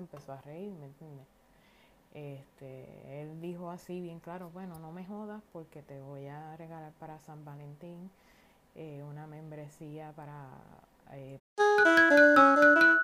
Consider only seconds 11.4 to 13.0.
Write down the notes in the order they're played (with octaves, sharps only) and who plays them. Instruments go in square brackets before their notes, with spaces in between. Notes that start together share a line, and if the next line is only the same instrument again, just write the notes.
[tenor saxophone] G#4
[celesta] F#6
[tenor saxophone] E4
[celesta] G#6
[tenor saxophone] D4
[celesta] F#6
[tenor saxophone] C#4 [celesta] E6
[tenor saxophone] D4
[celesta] F#6
[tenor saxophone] E4
[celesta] F#6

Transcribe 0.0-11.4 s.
empezó a reír ¿me entiendes? Este, él dijo así bien claro bueno no me jodas porque te voy a regalar para San Valentín eh, una membresía para eh,